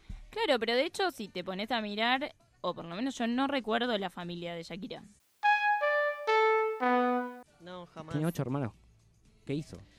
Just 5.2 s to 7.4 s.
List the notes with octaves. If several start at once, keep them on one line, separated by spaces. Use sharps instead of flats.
G#5
D5
A4
B3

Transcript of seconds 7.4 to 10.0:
No, jamás. Tiene ocho hermanos. ¿Qué hizo?